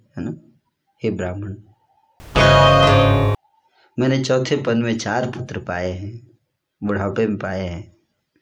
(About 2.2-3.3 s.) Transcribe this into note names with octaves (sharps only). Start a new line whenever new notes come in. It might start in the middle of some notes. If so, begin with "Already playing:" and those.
G1 C#3 E3 C#4 F#4 C5 D#5
G#2 D4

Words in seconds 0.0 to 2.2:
है ना? हे ब्राह्मण,